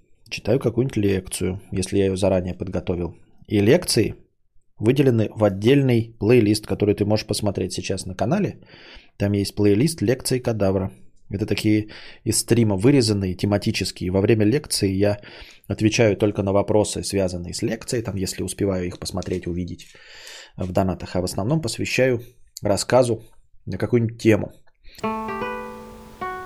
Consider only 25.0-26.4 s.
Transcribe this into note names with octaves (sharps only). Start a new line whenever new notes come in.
A3
G4
B4
F#4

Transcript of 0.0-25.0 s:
читаю какую-нибудь лекцию, если я ее заранее подготовил. И лекции выделены в отдельный плейлист, который ты можешь посмотреть сейчас на канале. Там есть плейлист лекции кадавра. Это такие из стрима вырезанные, тематические. Во время лекции я отвечаю только на вопросы, связанные с лекцией, там, если успеваю их посмотреть, увидеть в донатах. А в основном посвящаю рассказу на какую-нибудь тему.